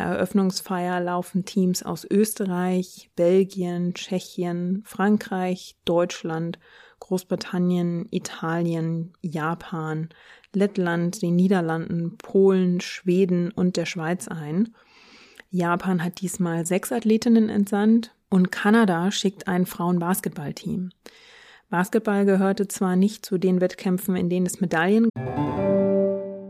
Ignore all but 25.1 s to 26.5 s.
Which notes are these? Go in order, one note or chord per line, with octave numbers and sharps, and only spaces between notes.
C3
E2
D3
E2
G3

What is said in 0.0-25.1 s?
Eröffnungsfeier laufen Teams aus Österreich, Belgien, Tschechien, Frankreich, Deutschland, Großbritannien, Italien, Japan, Lettland, den Niederlanden, Polen, Schweden und der Schweiz ein. Japan hat diesmal sechs Athletinnen entsandt, und Kanada schickt ein Frauenbasketballteam. Basketball gehörte zwar nicht zu den Wettkämpfen, in denen es Medaillen